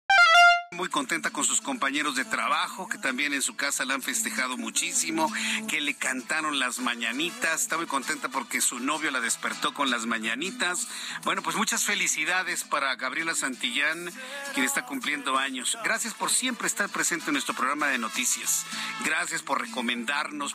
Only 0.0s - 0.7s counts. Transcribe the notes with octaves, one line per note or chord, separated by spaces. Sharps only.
G5
F5
E5
F5